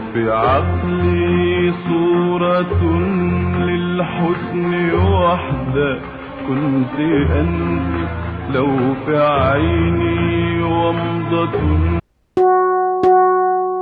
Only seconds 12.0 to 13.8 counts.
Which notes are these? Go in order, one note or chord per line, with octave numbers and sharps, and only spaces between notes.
F#4
F#4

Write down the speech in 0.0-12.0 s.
في عقلي صورة للحسن وحدة كنت أنت لو في عيني ومضة